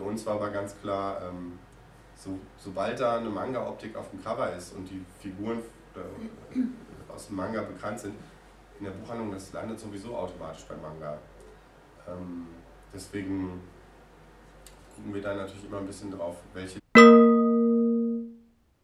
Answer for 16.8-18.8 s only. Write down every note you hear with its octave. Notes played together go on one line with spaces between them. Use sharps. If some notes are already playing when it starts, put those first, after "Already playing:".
A#3 A#4 D#6 B6